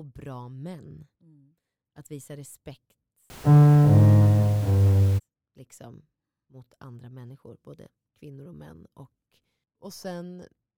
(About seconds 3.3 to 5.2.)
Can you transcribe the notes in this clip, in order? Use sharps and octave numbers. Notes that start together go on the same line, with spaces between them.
D3
G#2
G2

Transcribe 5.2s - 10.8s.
liksom, mot andra människor, både kvinnor och män. Och, och sen